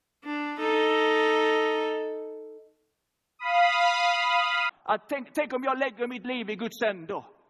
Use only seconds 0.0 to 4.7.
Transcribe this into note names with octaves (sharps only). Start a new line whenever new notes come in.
D4
D#4 A4
F5 B5 D#6